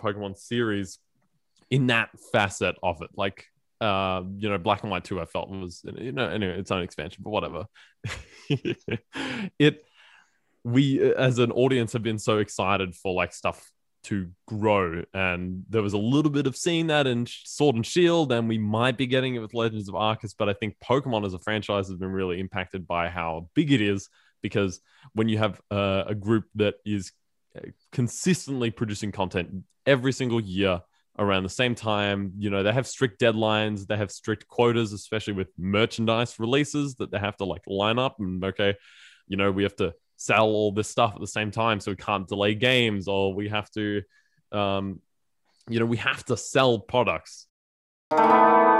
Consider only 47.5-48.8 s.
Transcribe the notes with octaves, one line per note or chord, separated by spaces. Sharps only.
D#3
A3
E3
B3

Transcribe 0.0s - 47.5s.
Pokemon series in that facet of it. Like uh, you know, Black and White 2 I felt was you know anyway its own expansion, but whatever. it we as an audience have been so excited for like stuff to grow and there was a little bit of seeing that in sword and shield and we might be getting it with legends of arceus but i think pokemon as a franchise has been really impacted by how big it is because when you have uh, a group that is uh, consistently producing content every single year around the same time you know they have strict deadlines they have strict quotas especially with merchandise releases that they have to like line up and okay you know we have to sell all this stuff at the same time so we can't delay games or we have to um you know we have to sell products.